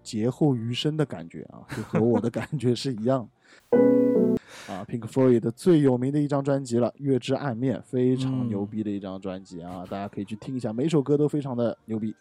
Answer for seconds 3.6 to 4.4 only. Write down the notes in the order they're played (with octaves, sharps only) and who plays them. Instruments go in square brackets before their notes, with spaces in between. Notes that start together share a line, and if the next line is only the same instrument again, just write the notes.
[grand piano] B2 G#3 C#4 B4
B2 F#3 A3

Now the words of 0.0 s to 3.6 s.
劫后余生的感觉啊， 就和我的感觉是一样